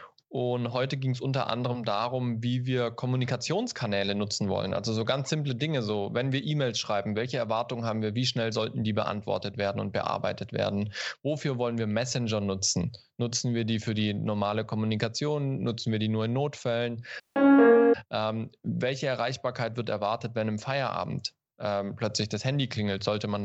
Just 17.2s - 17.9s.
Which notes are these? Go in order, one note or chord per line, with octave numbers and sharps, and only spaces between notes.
C#4
A#3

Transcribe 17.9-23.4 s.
Ähm, welche Erreichbarkeit wird erwartet, wenn im Feierabend ähm, plötzlich das Handy klingelt, sollte man